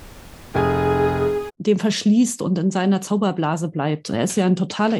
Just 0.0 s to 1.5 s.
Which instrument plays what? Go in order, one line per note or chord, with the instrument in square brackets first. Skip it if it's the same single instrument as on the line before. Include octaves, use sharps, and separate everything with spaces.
[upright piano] F1 G#5 [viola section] G#4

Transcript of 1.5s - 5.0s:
dem verschließt und in seiner Zauberblase bleibt. Er ist ja ein totaler